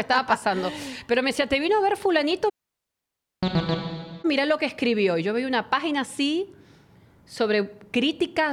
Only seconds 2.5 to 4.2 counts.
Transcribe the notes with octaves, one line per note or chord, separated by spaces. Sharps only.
F#3
E3
E3